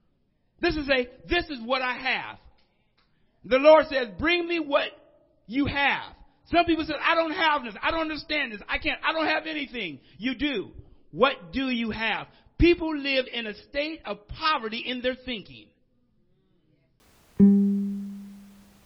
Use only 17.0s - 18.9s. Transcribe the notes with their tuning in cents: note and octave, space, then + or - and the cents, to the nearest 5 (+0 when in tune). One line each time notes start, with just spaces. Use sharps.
G3 +30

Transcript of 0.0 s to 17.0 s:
This is a, this is what I have. The Lord says, bring me what you have. Some people say, I don't have this. I don't understand this. I can't, I don't have anything. You do. What do you have? People live in a state of poverty in their thinking.